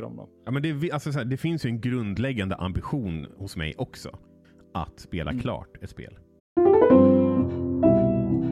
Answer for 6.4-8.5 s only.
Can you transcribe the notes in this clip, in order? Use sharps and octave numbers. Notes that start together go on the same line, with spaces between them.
F4
G4
A4
B4
G2 F3 C4 C5
F2 C3 F3
C2 B2 G3 E4 E5
C3 E3